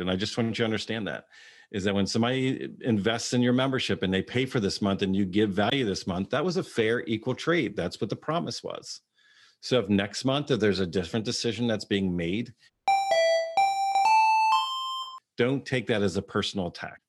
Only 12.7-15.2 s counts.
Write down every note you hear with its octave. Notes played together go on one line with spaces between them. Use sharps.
G5
E5
G5
G5
A5
C6